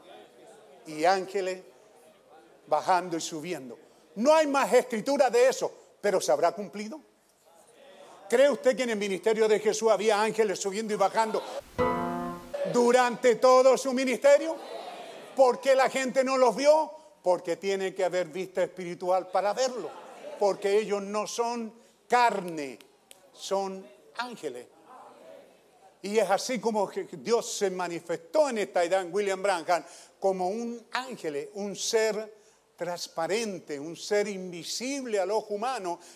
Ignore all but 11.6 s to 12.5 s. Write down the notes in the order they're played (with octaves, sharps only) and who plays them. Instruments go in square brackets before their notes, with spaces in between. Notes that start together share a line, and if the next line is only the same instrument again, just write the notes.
[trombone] F3 [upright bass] B3 [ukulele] C#4 A4 [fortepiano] B4 D#6 E6